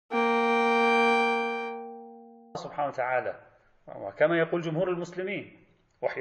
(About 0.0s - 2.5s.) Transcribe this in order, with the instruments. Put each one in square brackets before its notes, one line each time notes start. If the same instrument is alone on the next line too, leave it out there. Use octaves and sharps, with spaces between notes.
[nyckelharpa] A#3 G5